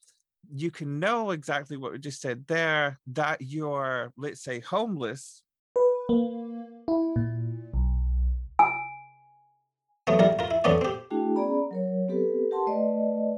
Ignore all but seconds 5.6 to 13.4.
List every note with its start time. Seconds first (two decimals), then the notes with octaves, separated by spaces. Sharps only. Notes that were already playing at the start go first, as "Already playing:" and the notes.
5.76 B4
6.09 A#3
6.88 E4
7.16 A#2
7.74 B1
8.59 G#5
10.07 F#3 A3 B3
10.19 A#1 G3 E4 A#4
10.39 F4 A#4
10.51 E4
10.64 A#1 F2 D3 B3 C#4 D5
10.81 C4 G4
11.10 A3 D4 E4 F#4 G#4 G5
11.36 B3 C#4 G#4 D5 A#5 B5
11.71 F#3 A#4 C#5
12.08 B3 C4 G4 A4 B4
12.51 G4 A#4 F#5 A5 C6
12.67 A3 B4 D5 D#5